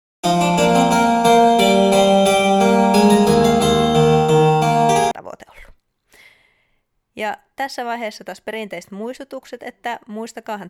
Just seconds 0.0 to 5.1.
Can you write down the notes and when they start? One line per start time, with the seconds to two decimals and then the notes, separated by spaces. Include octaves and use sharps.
0.24 F3 D#4
0.41 D4
0.58 A#3 D4
0.75 C4
0.91 A#3 A#4
1.24 A#3 C5
1.59 G3 D5
1.92 G3 C5
2.26 G3 G5
2.60 A#3
2.94 G#3 G#5
3.10 A#5
3.27 D#2 G#5
3.45 F5
3.61 D#2 C5
3.95 D#3
4.29 D#3
4.62 A#3
4.89 G4
4.96 G#4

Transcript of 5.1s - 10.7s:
tavoite ollut. Ja tässä vaiheessa taas perinteiset muistutukset, että muistakaahan